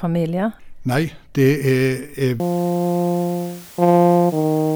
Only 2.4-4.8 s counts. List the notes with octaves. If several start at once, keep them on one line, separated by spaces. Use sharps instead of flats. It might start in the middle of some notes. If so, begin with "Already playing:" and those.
Already playing: F3
F3
D#3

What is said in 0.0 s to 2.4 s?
familie? Nei, det er, er